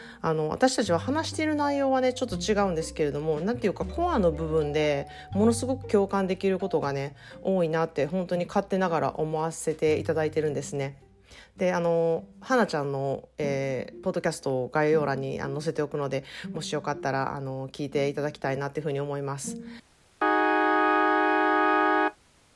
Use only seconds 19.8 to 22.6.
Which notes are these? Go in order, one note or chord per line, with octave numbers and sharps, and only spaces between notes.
D#4 F#4 G#4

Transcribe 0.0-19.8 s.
あの私たちは話している内容はねちょっと違うんですけれども何て言うかコアの部分でものすごく共感できることがね多いなって本当に勝手ながら思わせていただいてるんですね。であの花ちゃんの、えー、ポッドキャストを概要欄にあの載せておくのでもしよかったらあの聞いていただきたいなっていうふうに思います。